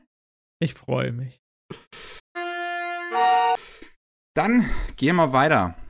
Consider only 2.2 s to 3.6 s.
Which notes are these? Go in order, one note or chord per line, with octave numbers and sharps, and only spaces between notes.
F4
A#3 F#5 A#5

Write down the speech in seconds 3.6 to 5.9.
Dann gehen wir weiter.